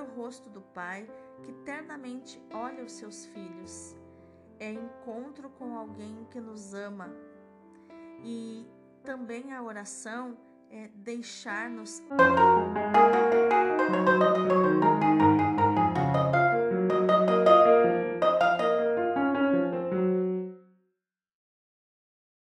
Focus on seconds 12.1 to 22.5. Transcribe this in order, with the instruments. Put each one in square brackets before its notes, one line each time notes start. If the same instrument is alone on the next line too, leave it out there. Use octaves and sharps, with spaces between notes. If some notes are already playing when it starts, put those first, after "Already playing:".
Already playing: [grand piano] C#4
[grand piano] F2 [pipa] C5
[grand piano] F#4 [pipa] A#4
[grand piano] G#3
G#3
[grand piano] A#3 [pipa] G#4
[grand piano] A#3 [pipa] F#4
[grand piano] A#3 [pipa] F#4
[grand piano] F#4 [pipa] G#4
[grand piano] D#4
[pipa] C5
[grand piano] F#3
[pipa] C#5
[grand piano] F#3 [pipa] C5
[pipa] D#5
[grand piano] F#3
[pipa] D#5
[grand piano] F#3 [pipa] C#5
[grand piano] D#3 [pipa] C5
[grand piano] G#3 [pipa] A#4
[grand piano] D#3 [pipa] G#4
[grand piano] G#2 [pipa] A#4
[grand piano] G#2 [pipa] G#4
[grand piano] G#2 [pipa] A#4
[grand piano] F2 [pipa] G#4
[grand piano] C#3 [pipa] F#4
[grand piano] C4 [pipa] D#5
[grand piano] F4 [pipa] F5
[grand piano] A#3
F#3
[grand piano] F#3 [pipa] D#5
[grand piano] F#3 [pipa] D#5
[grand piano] A#3 [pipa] D#5
[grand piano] F4 [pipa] D#5
[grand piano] A#3
F3
F3
[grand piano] C4 [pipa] D#5
[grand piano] F3 [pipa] F5
[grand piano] A#3 [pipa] D#5
[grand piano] A#3
F4
C#4
C#4
F3
C4
F#3